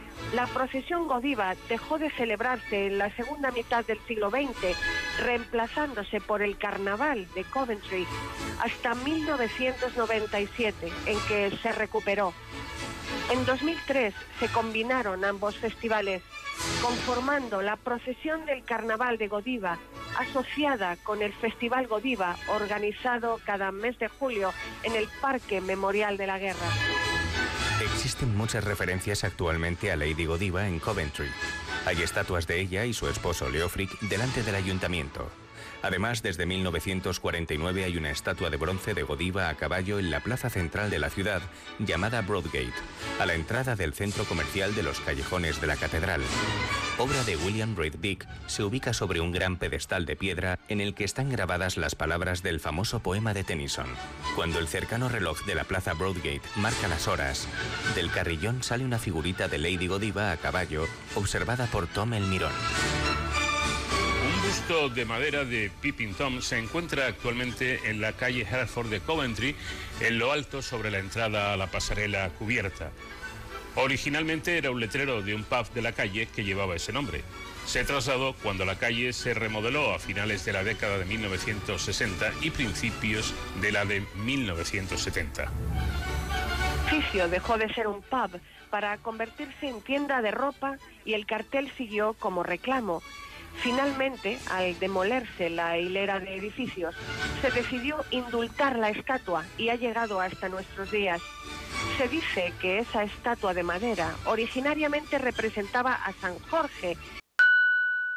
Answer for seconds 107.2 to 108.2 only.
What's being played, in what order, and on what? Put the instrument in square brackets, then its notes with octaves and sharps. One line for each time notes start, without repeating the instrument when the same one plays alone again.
[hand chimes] F#6